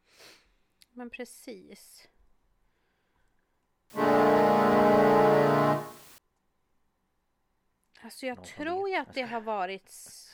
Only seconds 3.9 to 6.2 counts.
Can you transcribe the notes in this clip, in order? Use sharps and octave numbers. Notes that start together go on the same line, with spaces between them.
A#2 D3 G#3 A3